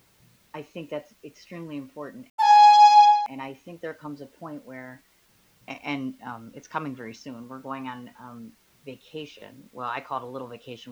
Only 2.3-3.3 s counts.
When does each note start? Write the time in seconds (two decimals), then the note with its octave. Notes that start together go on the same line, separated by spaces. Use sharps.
2.39 A5
2.42 G#5